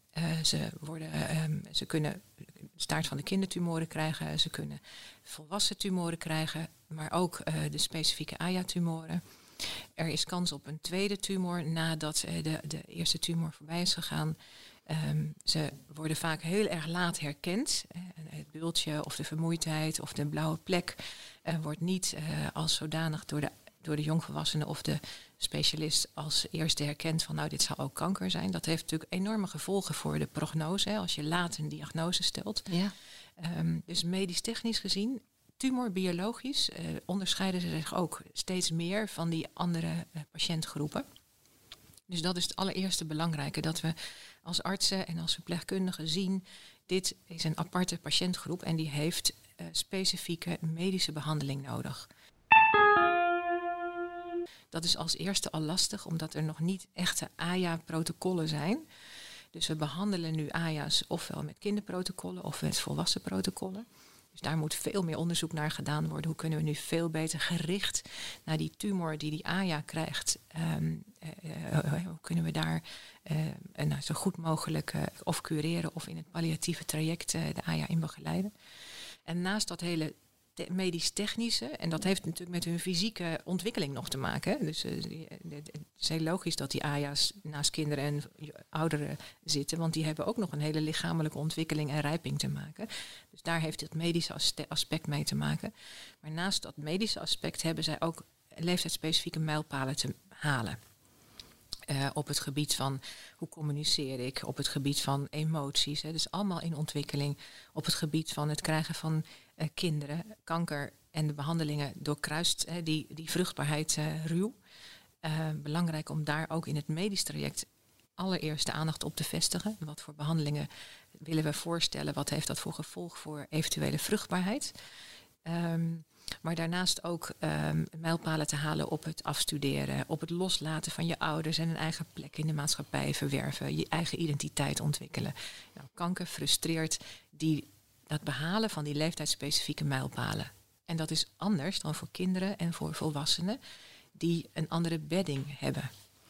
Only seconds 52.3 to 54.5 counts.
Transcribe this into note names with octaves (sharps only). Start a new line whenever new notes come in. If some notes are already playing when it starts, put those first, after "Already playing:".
A5
G#4
F4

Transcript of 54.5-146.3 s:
Dat is als eerste al lastig, omdat er nog niet echte AYA-protocollen zijn. Dus we behandelen nu AYA's ofwel met kinderprotocollen of met volwassen protocollen. Dus daar moet veel meer onderzoek naar gedaan worden. Hoe kunnen we nu veel beter gericht naar die tumor die die AYA krijgt, um, uh, uh, hoe kunnen we daar nou, zo goed mogelijk of cureren of in het palliatieve traject de AYA in begeleiden. En naast dat hele medisch-technische. En dat heeft natuurlijk met hun fysieke ontwikkeling nog te maken. Dus uh, het is heel logisch dat die AJA's naast kinderen en ouderen zitten. Want die hebben ook nog een hele lichamelijke ontwikkeling en rijping te maken. Dus daar heeft het medische aspect mee te maken. Maar naast dat medische aspect hebben zij ook leeftijdsspecifieke mijlpalen te halen. Uh, op het gebied van hoe communiceer ik, op het gebied van emoties. Hè, dus allemaal in ontwikkeling. Op het gebied van het krijgen van uh, kinderen, kanker en de behandelingen doorkruist hè, die, die vruchtbaarheid uh, ruw. belangrijk om daar ook in het medisch traject allereerst de aandacht op te vestigen. Wat voor behandelingen willen we voorstellen? Wat heeft dat voor gevolg voor eventuele vruchtbaarheid? Um, maar daarnaast ook um, mijlpalen te halen op het afstuderen, op het loslaten van je ouders en een eigen plek in de maatschappij verwerven, je eigen identiteit ontwikkelen. Nou, kanker frustreert die, dat behalen van die leeftijdsspecifieke mijlpalen. En dat is anders dan voor kinderen en voor volwassenen die een andere bedding hebben.